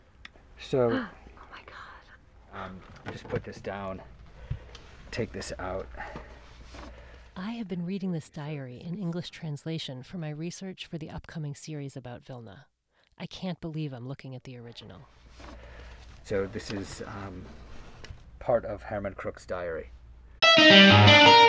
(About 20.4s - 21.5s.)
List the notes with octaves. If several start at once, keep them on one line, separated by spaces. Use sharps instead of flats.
E5
D#4
G3
G#2
D4
A#4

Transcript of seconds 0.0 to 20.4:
So. oh my God. Um, just put this down. Take this out. I have been reading this diary in English translation for my research for the upcoming series about Vilna. I can't believe I'm looking at the original. So this is um, part of Hermann Kruk's diary.